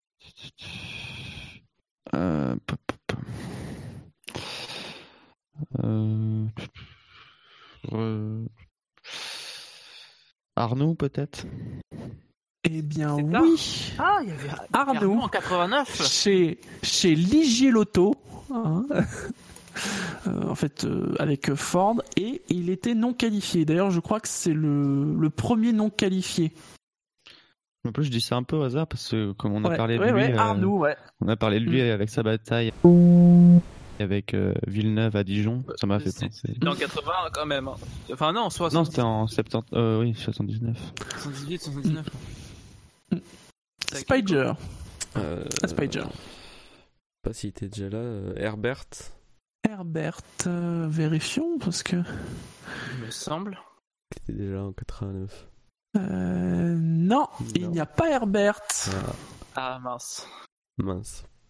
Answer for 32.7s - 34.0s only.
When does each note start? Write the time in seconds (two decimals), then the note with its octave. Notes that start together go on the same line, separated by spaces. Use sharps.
32.84 F3